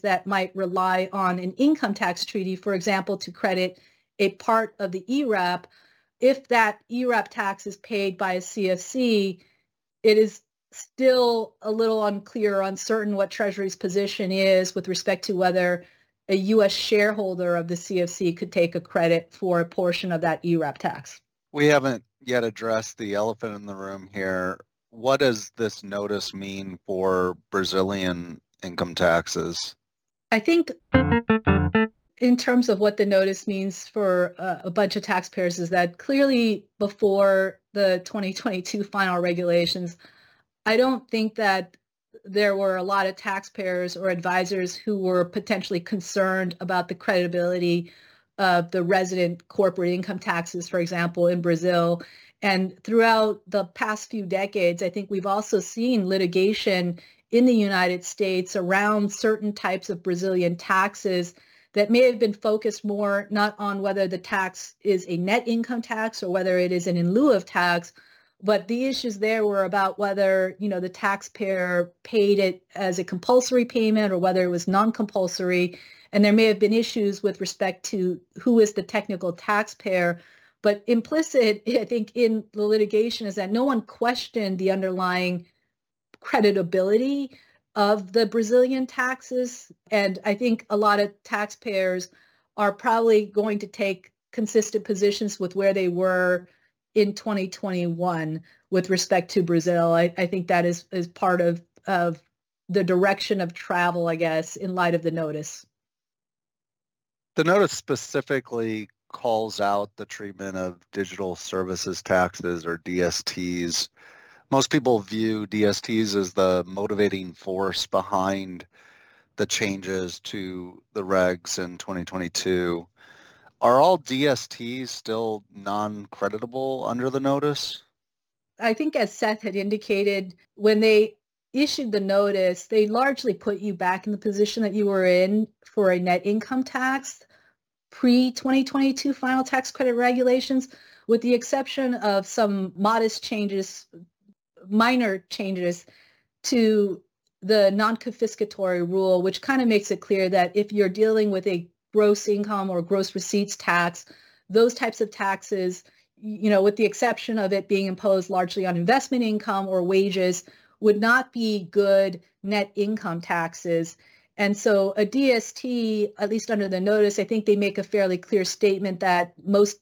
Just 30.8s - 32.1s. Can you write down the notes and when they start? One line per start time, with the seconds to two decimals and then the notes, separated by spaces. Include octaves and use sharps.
30.94 F2 D3 C4
31.12 A#3
31.30 A3
31.47 F2 D3 G3
31.75 A3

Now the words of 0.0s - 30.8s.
that might rely on an income tax treaty, for example, to credit a part of the IRAP, if that IRAP tax is paid by a CFC, it is still a little unclear, or uncertain what Treasury's position is with respect to whether a U.S. shareholder of the CFC could take a credit for a portion of that IRAP tax. We haven't yet addressed the elephant in the room here. What does this notice mean for Brazilian income taxes? I think